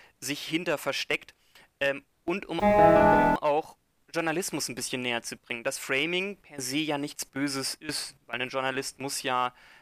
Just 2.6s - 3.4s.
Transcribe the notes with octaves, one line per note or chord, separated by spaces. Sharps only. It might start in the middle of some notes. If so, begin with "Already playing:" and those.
G#3
E3
D4
B3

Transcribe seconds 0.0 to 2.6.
sich hinter versteckt ähm, und um